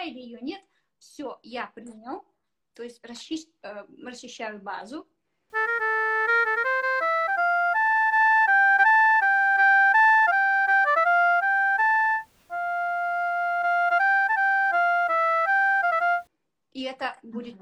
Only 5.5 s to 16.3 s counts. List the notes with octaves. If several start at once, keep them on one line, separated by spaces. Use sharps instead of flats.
A4
A#4
A4
A#4
A4
A#4
C5
C5
E5
G5
F5
A5
A5
G5
G5
A5
G5
G5
A5
F5
G5
G5
D5
E5
F5
G5
A5
F5
F5
F5
G5
A5
G5
F5
E5
G5
F5
E5
F5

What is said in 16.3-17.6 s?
и это будет mm-hmm.